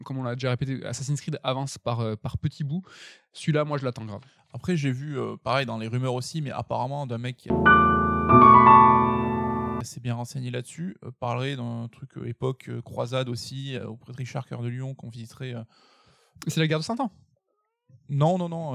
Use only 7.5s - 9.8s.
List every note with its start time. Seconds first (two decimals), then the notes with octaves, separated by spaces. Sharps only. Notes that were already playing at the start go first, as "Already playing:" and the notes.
Already playing: E2 C#3 F#3 A3
7.66 D6 F#6
8.29 B2 A3 D6
8.42 C#6
8.54 B5
8.66 A5 C#6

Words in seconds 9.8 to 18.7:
assez bien renseigné là-dessus, euh, parler d'un truc époque croisade aussi, auprès de Richard Cœur de Lion, qu'on visiterait. C'est la guerre de 100 ans. Non, non, non.